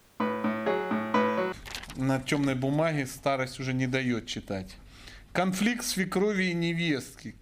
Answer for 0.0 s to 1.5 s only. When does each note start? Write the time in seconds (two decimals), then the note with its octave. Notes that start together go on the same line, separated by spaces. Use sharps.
0.20 A2 B4
0.44 A2
0.66 F#3 G#4
0.91 A2
1.14 A2 B4
1.37 F#3